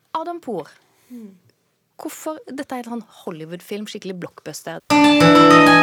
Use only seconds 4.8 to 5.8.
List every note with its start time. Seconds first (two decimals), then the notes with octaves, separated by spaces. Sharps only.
4.90 D4
5.04 A5
5.20 E3
5.35 E4
5.50 D#5
5.66 G#5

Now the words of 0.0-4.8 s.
Adam Poor, hvorfor Dette er en Hollywood-film, skikkelig blockbuster.